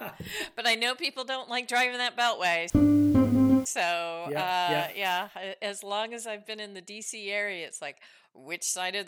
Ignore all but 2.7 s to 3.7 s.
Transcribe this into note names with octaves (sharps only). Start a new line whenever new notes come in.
G#2 D4
G#2 C4
B3
C4
C4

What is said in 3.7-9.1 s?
So, yep, uh, yep. yeah, as long as I've been in the DC area, it's like, which side of